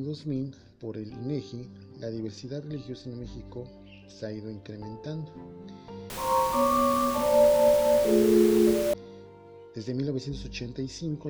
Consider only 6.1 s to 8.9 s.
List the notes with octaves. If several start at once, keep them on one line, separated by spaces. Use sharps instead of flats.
C5 A#5 C6 C#6
B3 C#5 C#6 D6
A#3 C5 D5 A5
A3 F4 G#4 A4
D5